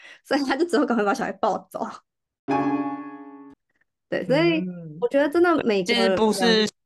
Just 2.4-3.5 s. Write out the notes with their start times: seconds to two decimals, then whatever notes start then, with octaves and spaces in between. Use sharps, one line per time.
2.48 C#3 D4 G#5 C#6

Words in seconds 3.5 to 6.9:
对，所以我觉得真的每个不是